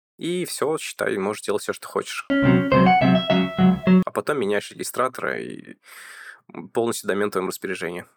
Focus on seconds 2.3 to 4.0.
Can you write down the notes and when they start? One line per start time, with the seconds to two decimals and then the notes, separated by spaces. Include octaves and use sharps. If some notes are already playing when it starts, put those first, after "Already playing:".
Already playing: C#4
2.43 C#2 C3 F#3
2.72 C#2 C3 F#3 C5
2.86 F#5
3.01 C#2 C3 F#3 E5
3.15 E5
3.30 C#2 C#3 F#3 E5
3.59 C#2 C#3 F#3
3.87 F#3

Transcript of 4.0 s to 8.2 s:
А потом меняешь регистратора и полностью домен в твоем распоряжении.